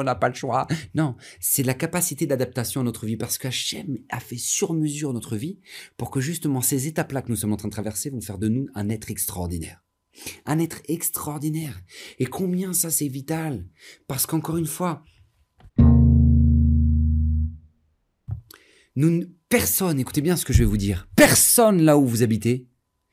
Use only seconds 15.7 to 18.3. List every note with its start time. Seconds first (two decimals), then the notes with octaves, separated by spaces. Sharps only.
15.78 D#2 C3 A#3